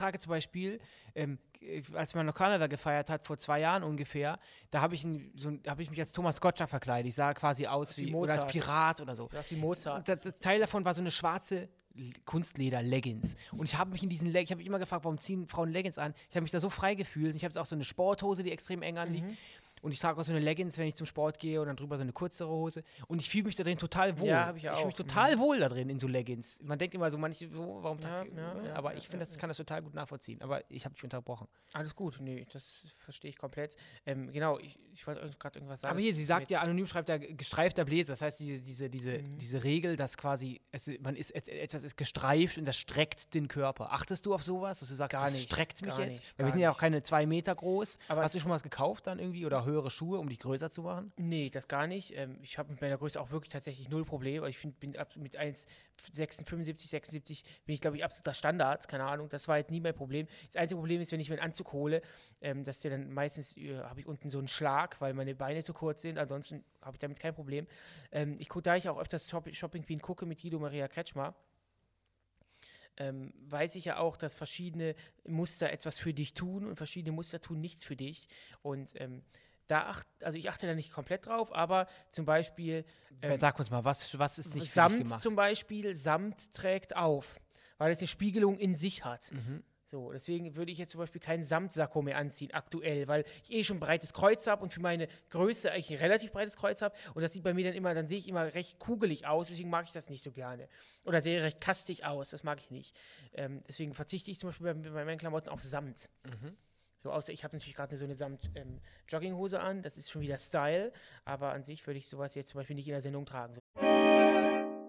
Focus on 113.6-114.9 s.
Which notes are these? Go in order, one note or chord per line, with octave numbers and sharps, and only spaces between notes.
A3 C#4 D#4 G4 D#5 G5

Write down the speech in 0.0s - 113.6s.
trage zum Beispiel, ähm, als man noch Karneval gefeiert hat, vor zwei Jahren ungefähr, da habe ich, ein- so, hab ich mich als Thomas Gottschalk verkleidet. Ich sah quasi aus wie wie, oder als Mozart. Pirat oder so. Du hast wie Mozart. Das, das Teil davon war so eine schwarze Kunstleder-Leggings. Und ich habe mich in diesen Leggings, ich habe mich immer gefragt, warum ziehen Frauen Leggings an? Ich habe mich da so frei gefühlt. Und ich habe jetzt auch so eine Sporthose, die extrem eng anliegt. Mhm. Und ich trage auch so eine Leggings, wenn ich zum Sport gehe und dann drüber so eine kürzere Hose. Und ich fühle mich da drin total wohl. Ja, hab ich ja fühle auch. mich total wohl da drin in so Leggings. Man denkt immer so, manche, so, warum Ja, ich, ja, ne? Aber ich finde, das kann das total gut nachvollziehen. Aber ich habe dich unterbrochen. Alles gut, nee, das verstehe ich komplett. Ähm, genau, ich, ich wollte gerade irgendwas sagen. Aber hier, sie sagt ja, anonym schreibt ja gestreifter Bläser. Das heißt, diese, diese, diese, Mhm. diese Regel, dass quasi es, man ist, es, etwas ist gestreift und das streckt den Körper. Achtest du auf sowas, dass du sagst, Gar das nicht, streckt mich gar jetzt? nicht, Weil wir sind ja auch keine zwei Meter groß. Aber- Hast du schon mal was gekauft dann irgendwie oder höhere Schuhe, um dich größer zu machen? Nee, das gar nicht. Ähm, ich habe mit meiner Größe auch wirklich tatsächlich null Problem. weil Ich find, bin ab- mit 1,75, 76 bin ich, glaube ich, absoluter Standard. Keine Ahnung, das war jetzt nie mein Problem. Das einzige Problem ist, wenn ich mir einen Anzug hole, ähm, dass der dann meistens, äh, habe ich unten so einen Schlag, weil meine Beine zu kurz sind. Ansonsten habe ich damit kein Problem. Ähm, ich gucke, da ich auch öfters Shop Shopping Queen gucke mit Guido Maria Kretschmer, ähm, weiß ich ja auch, dass verschiedene Muster etwas für dich tun und verschiedene Muster tun nichts für dich. Und ähm, da acht, also ich achte da nicht komplett drauf, aber zum Beispiel ähm, Sag uns mal, was, was ist nicht Samt gemacht? zum Beispiel, Samt trägt auf, weil es eine Spiegelung in sich hat. Mhm. So, deswegen würde ich jetzt zum Beispiel keinen Samtsakko mehr anziehen, aktuell, weil ich eh schon ein breites Kreuz habe und für meine Größe eigentlich ein relativ breites Kreuz habe. Und das sieht bei mir dann immer, dann sehe ich immer recht kugelig aus, deswegen mag ich das nicht so gerne. Oder sehe recht kastig aus, das mag ich nicht. Ähm, deswegen verzichte ich zum Beispiel bei, bei meinen Klamotten auf Samt. So, außer ich habe natürlich gerade so eine Samt-Jogginghose an, das ist schon wieder Style, aber an sich würde ich sowas jetzt zum Beispiel nicht in der Sendung tragen, so